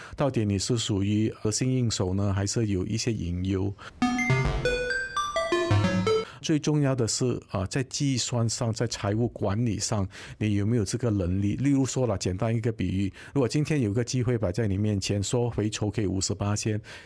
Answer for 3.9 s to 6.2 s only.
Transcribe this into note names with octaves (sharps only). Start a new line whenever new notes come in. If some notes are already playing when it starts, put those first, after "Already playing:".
B3
C7
C3
G1
B4
G6
D6
E5
F4
G#2
F#3
A4